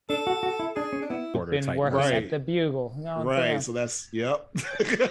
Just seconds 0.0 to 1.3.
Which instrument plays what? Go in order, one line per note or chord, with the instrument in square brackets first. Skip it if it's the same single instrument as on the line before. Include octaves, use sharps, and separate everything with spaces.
[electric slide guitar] D4 [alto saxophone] A4
[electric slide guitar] F#4
F#4
E4
[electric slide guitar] D4 [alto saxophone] G#4
[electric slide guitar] C#4
[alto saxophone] D4
[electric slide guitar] B3 [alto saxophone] E4